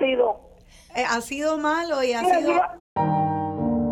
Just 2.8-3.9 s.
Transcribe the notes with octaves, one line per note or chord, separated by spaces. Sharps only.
G2 D#3 G5 A#5
D#2 D3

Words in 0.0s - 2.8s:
sido. Eh, ha sido malo y ha Mira, sido... yo-